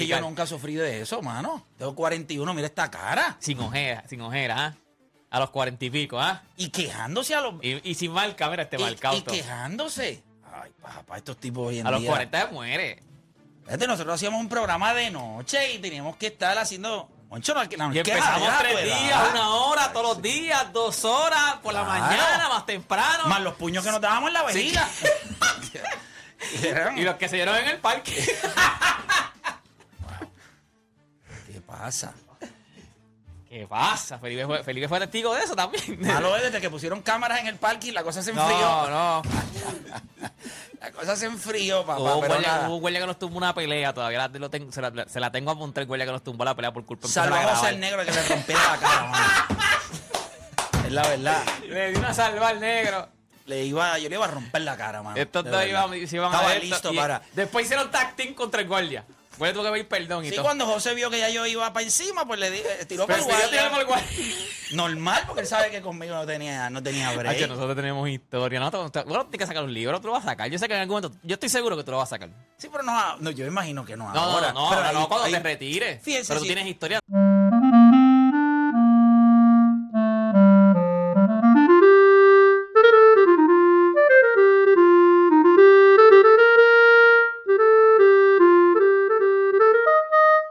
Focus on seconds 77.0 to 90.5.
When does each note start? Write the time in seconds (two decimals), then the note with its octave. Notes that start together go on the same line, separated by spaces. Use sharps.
77.11 G3
77.51 A#3
77.61 C4
77.72 A#3
77.92 C4
78.32 D4
78.73 A#3
79.93 A3
80.33 G3
80.74 F3
81.15 G3
81.27 A3
81.41 A#3
81.55 D4
81.68 F4
81.81 G4
82.76 A4
82.83 A#4
82.92 A4
83.16 G4
83.26 F4
83.38 D#4
83.48 F4
83.96 D5
84.09 C5
84.23 A#4
84.36 G4
84.66 G4
84.76 F4
85.31 D#4
85.44 F4
85.57 G4
85.98 A4
86.11 G4
86.24 A4
86.38 A#4
86.57 A#4
87.48 G4
87.58 A4
87.99 G4
88.39 F4
88.75 A4
88.79 G4
89.09 A4
89.20 G4
89.53 G4
89.60 A4
89.73 A#4
89.86 D#5
90.12 D#5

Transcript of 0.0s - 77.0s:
que yo nunca sufrí de eso, mano. Tengo 41, mira esta cara. Sin ojera, sin ojera, ¿ah? A los cuarenta y pico, ¿ah? Y quejándose a los... Y, y sin marca, mira, este y, marcado. y todo. quejándose. Ay, papá, estos tipos hoy en A los día... 40 muere. Fíjate, nosotros hacíamos un programa de noche y teníamos que estar haciendo. Moncho, no, no, Y ¿qué empezamos tres días, una hora, todos los días, dos horas, por la mañana, más temprano. Más los puños que nos dábamos en la vejiga. Y los que se dieron en el parque. ¿Qué pasa? ¿Qué pasa? Felipe fue, Felipe fue testigo de eso también. Malo es desde que pusieron cámaras en el parque y la cosa se No, enfrió. no. La cosa se enfrió, papá. Hubo pero nada. guardia que nos tumbó una pelea, todavía la, lo tengo- se, la, se la tengo apuntada el guardia que nos tumbó la pelea por culpa de a Salvamos al negro que le rompiera la cara, mano. Es la verdad. Le di una salva al negro. Le iba, yo le iba a romper la cara, mano. Estos dos iban, se iban Estaba a listo para. Después hicieron tag team contra el guardia. Pues tuvo que pedir perdón y Sí, todo. cuando José vio que ya yo iba para encima, pues le di, eh, tiró para el guardia. por el guardia. Normal, porque él sabe que conmigo no tenía, no tenía break. Hacho, nosotros tenemos historia. ¿no? Bueno, tienes que sacar un libro, tú lo vas a sacar. Yo sé que en algún momento, yo estoy seguro que tú lo vas a sacar. Sí, pero no, no, yo imagino que no No, ahora. no, no, pero ahí- no, cuando ahí- te retires. Fíjense, pero tú sí. tienes historia,